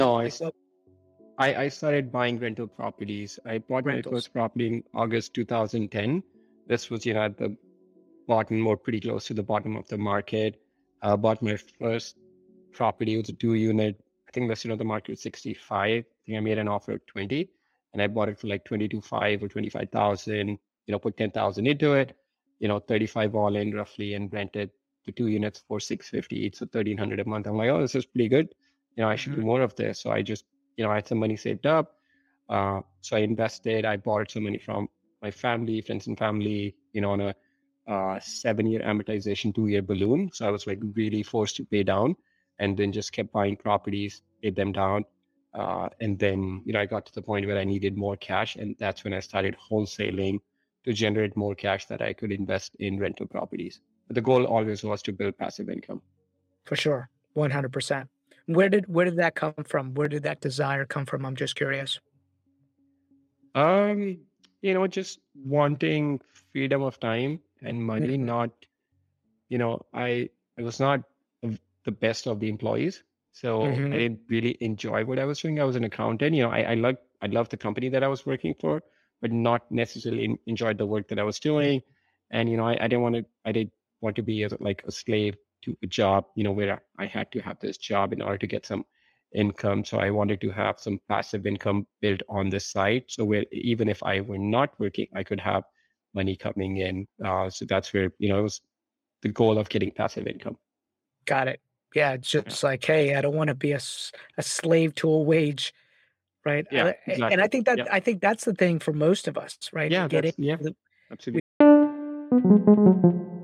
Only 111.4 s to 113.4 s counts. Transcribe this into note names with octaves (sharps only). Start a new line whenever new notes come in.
D4
B3
F#3
G#3
G#3
G#3
F#3
F3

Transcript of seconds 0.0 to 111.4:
No, I, I, I started buying rental properties. I bought Rentals. my first property in August 2010. This was, you know, at the bottom or pretty close to the bottom of the market. I bought my first property. It was a two unit. I think listed on the market was 65. I think I made an offer of 20 and I bought it for like 22.5 or 25,000, you know, put 10,000 into it, you know, 35 all in roughly and rented the two units for 650 each, so 1300 a month. I'm like, oh, this is pretty good. You know, I should do more of this. So I just, you know, I had some money saved up. Uh, so I invested, I borrowed some money from my family, friends and family, you know, on a uh, seven year amortization, two year balloon. So I was like really forced to pay down and then just kept buying properties, paid them down. Uh, and then, you know, I got to the point where I needed more cash. And that's when I started wholesaling to generate more cash that I could invest in rental properties. But the goal always was to build passive income. For sure. 100%. Where did where did that come from? Where did that desire come from? I'm just curious. Um, you know, just wanting freedom of time and money, Mhm. not, you know, I I was not the best of the employees. So Mhm. I didn't really enjoy what I was doing. I was an accountant. You know, I, I loved I loved the company that I was working for, but not necessarily enjoyed the work that I was doing. And you know, I, I didn't want to I didn't want to be as, like a slave to a job, you know, where I had to have this job in order to get some income. So I wanted to have some passive income built on the side. So where even if I were not working, I could have money coming in. Uh, so that's where, you know, it was the goal of getting passive income. Got it. Yeah, it's just like, hey, I don't want to be a, a slave to a wage, right? Yeah, Uh, And I think that Yeah. I think that's the thing for most of us, right? Yeah, We get it. yeah, absolutely.